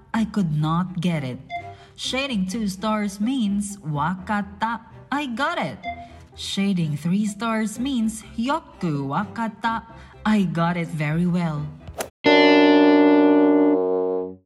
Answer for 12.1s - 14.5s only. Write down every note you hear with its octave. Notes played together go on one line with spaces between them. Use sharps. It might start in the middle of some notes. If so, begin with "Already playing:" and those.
F#2 D4